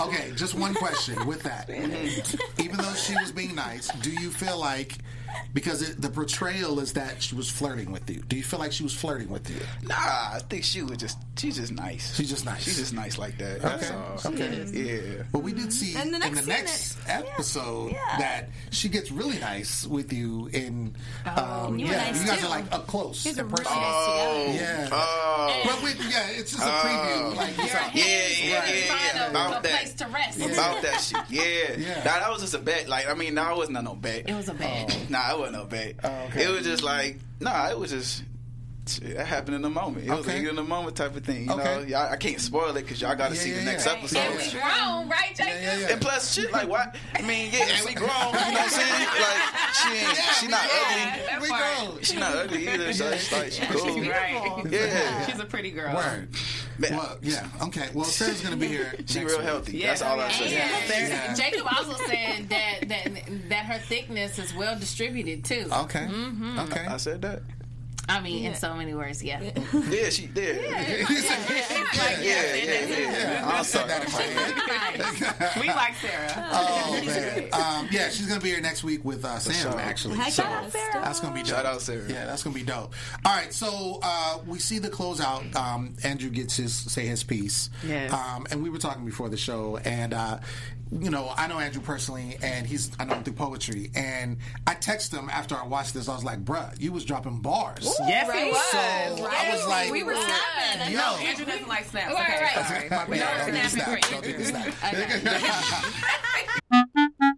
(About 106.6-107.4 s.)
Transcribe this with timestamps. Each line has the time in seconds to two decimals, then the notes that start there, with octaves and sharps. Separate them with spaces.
106.72 B3
106.97 D4
107.21 C#4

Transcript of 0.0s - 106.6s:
Okay, just one question with that. Even though she was being nice, do you feel like because it, the portrayal is that she was flirting with you? Do you feel like she was flirting with you? Nah, I think she was just she's just nice. She's just nice. She's just nice like that. That's all. Okay. Yeah. But we did see And the in the next episode yeah. that she gets really nice with you. In um, you were yeah, nice you guys too. are like up close. You guys are really person. nice together. Yeah. Oh. But we, yeah, it's just a preview. Like, it's Your a- Yeah, yeah, really yeah, find yeah. About a that. place to rest. About that shit, yeah. Yeah. Nah, that was just a bet. Like, I mean, nah, it wasn't no bet. It was a bet. Nah, it wasn't no bet. Oh, okay. It was just like, nah, it was just. shit, That happened in the moment. It was Okay. a in the moment type of thing. You Okay. know, y'all, I can't spoil it because y'all got to Yeah, see the next yeah. episode. And we grown, right, Jacob? Yeah, yeah, yeah. And plus, shit, like what? I mean, yeah, and we grown. You know what I'm saying? Like she ain't, she not ugly. That We grown. She not ugly either. So it's like she cool. Right. Yeah. She's a pretty girl. Word. Man, Well, yeah. Okay. Well, Sarah's gonna be here. she next real week. healthy. Yeah. That's all I'm And saying. Yeah. Jacob also said that, that that her thickness is well distributed too. Okay. Mm-hmm. Okay. I said that. I mean, in so many words, yeah. Yeah, she did. Yeah, yeah, yeah. yeah. I'm sorry. that in my head. We like Sarah. Oh man. Um, yeah, she's gonna be here next week with uh, Sam. sure. Actually, Heck so yes. that's gonna be dope. Shout out Sarah. Yeah, that's gonna be dope. All right, so uh, we see the closeout. Um, Andrew gets his say his piece. Yes. Um, and we were talking before the show, and uh, you know, I know Andrew personally, and he's I know him through poetry. And I texted him after I watched this. I was like, "Bruh, you was dropping bars." Yes, he was. So I was like, we were snapping. "Yo." Andrew doesn't like snaps. Right, okay. right. Sorry, my Yeah, bad. don't do the snapping snap. for Don't do the Andrew. snap.